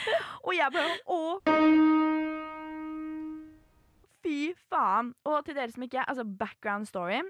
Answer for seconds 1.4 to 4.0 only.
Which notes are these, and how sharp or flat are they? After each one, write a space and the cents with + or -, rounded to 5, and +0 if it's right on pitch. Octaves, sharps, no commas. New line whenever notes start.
D#4 +5